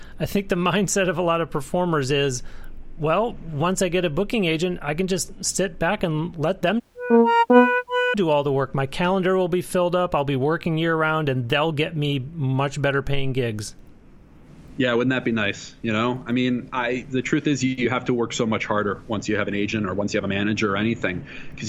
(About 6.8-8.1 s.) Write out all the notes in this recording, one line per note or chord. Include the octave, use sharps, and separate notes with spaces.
B4
A#3
A#4 A#5
B3 B4 B5
B4 B5